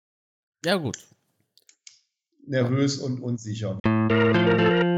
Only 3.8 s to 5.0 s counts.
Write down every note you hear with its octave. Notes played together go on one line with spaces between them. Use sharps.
A2
A2 A#4
F3 C5
A#4
F3 A4
A#4